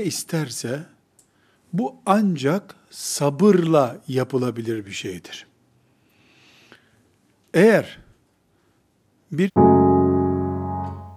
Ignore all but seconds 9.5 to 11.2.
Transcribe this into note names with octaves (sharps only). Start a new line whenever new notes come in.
F#2 C#3 F#3 G#3 A3